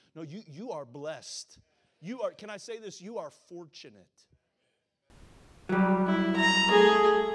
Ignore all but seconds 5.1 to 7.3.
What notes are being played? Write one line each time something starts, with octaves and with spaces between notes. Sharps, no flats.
F#3 G3
E4
A#5
A3 G#4